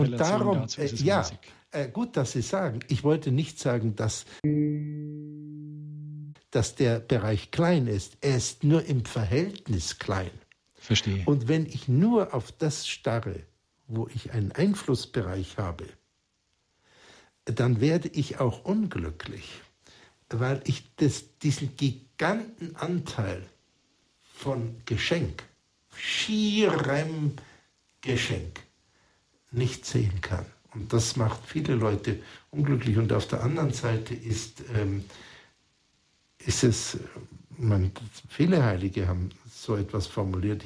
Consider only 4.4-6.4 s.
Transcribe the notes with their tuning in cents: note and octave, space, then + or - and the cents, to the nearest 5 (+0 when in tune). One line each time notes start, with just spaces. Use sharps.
D3 +30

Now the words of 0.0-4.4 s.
und darum, äh, ja, äh, gut, dass Sie sagen. Ich wollte nicht sagen, dass,